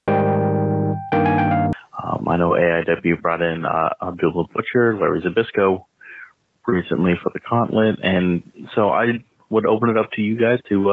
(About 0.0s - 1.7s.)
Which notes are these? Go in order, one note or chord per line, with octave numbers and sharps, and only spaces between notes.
G#2 D#3 G3 G5
G2 D#3 A#3 G5
G#5
G5
F5